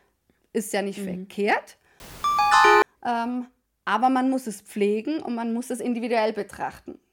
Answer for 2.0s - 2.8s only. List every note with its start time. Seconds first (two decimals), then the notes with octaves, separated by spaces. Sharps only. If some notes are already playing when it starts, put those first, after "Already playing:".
2.24 D6
2.39 G#5
2.51 A5 C6 D#6 E6 F#6 A6
2.64 F4 G#4 F#6 D7